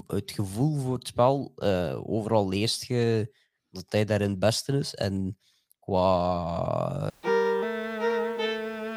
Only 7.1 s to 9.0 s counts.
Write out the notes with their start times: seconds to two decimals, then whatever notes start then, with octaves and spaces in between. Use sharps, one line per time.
7.24 G3 A#4
7.62 A3
8.00 A#4
8.38 A3 A4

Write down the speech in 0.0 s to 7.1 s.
het gevoel voor het spel, eh, overal leest je dat hij daarin het beste is. En qua